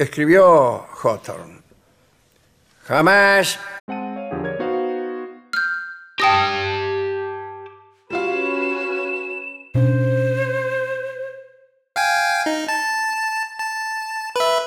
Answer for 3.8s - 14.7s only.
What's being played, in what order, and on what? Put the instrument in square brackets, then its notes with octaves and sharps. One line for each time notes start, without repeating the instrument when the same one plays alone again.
[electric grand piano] G#3 C4 F#5 A5 D#7
C#5 F5
E2 D3 F3 G4 G#4 F#5
A#4 C#5 D5 G#6
B3 D#4 F#4 C5 F5
[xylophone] F6 G6
[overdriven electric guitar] G4 A5 [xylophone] G5 D#6 A#6
[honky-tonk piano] G3 F4 F5 [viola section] C#4 B4 [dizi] F#4 [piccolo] E7
[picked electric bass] B2 C#4 D4 [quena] C5
[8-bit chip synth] F5 G5 G#5
D#4
A5
A5
B4 E5